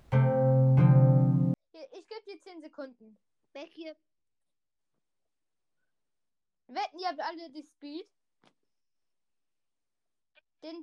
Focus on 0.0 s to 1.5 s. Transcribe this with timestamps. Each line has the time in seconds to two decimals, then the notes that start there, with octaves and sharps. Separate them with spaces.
0.12 C3 A3 C4
0.77 D3 F3 C4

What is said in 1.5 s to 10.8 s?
Hier, ich gebe dir 10 Sekunden. Weg hier. Wetten, ihr habt alle die Speed. Den